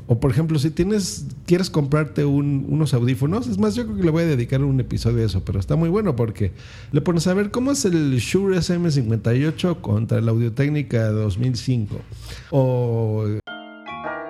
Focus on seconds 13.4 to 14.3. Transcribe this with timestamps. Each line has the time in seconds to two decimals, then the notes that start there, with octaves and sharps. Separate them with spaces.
13.47 A3 D#4 F5 G7
13.86 D#2 F4 G#5 C#6 B6 D7
14.04 D#3 E3 A#4 D#5 A5 D6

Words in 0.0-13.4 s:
O por ejemplo, si tienes, quieres comprarte un- unos audífonos, es más, yo creo que le voy a dedicar un episodio a eso, pero está muy bueno porque le pones a ver cómo es el Shure SM58 contra el Audio Técnica 2005 o